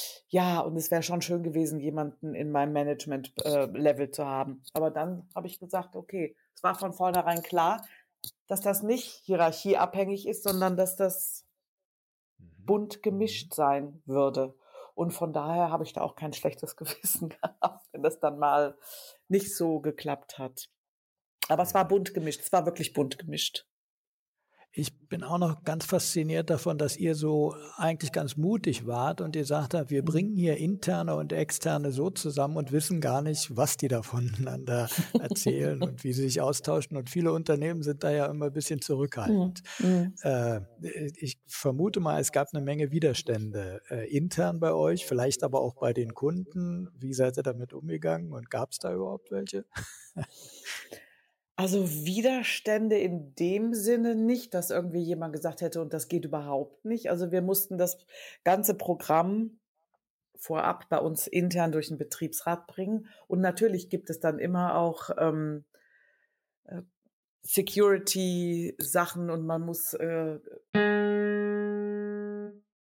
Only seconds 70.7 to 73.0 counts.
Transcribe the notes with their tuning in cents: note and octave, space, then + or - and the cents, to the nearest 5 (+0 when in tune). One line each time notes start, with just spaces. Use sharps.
G#3 -10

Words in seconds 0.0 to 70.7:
ja, und es wäre schon schön gewesen, jemanden in meinem Management-Level äh, zu haben. Aber dann habe ich gesagt, okay, es war von vornherein klar, dass das nicht hierarchieabhängig ist, sondern dass das mhm. bunt gemischt sein würde. Und von daher habe ich da auch kein schlechtes Gewissen gehabt, wenn das dann mal nicht so geklappt hat. Aber es war bunt gemischt, es war wirklich bunt gemischt. Ich bin auch noch ganz fasziniert davon, dass ihr so eigentlich ganz mutig wart und ihr sagt habt, wir bringen hier interne und externe so zusammen und wissen gar nicht, was die da voneinander erzählen und wie sie sich austauschen. Und viele Unternehmen sind da ja immer ein bisschen zurückhaltend. Mhm. Äh, ich vermute mal, es gab eine Menge Widerstände äh, intern bei euch, vielleicht aber auch bei den Kunden. Wie seid ihr damit umgegangen und gab es da überhaupt welche? Also Widerstände in dem Sinne nicht, dass irgendwie jemand gesagt hätte, und das geht überhaupt nicht. Also wir mussten das ganze Programm vorab bei uns intern durch den Betriebsrat bringen. Und natürlich gibt es dann immer auch ähm, äh, Security-Sachen und man muss äh,